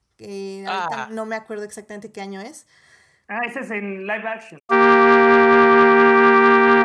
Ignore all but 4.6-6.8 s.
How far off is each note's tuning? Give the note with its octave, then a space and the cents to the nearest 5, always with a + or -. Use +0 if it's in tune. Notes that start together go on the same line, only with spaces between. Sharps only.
A#3 +0 G4 +0